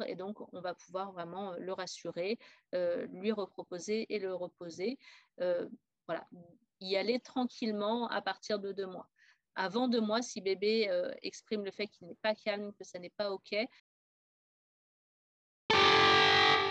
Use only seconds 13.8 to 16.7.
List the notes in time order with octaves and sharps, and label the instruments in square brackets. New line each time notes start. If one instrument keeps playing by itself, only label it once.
[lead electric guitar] G4 A4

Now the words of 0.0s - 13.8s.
Et donc, on va pouvoir vraiment euh, le rassurer, euh, lui reproposer et le reposer. voilà, y aller tranquillement à partir de deux mois. Avant deux mois, si bébé exprime le fait qu'il n'est pas calme, que ça n'est pas OK,